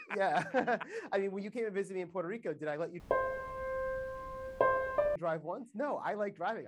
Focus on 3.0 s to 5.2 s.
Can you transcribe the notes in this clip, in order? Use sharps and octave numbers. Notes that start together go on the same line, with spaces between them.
C5
C5
D5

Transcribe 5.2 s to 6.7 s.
drive once? No, I like driving.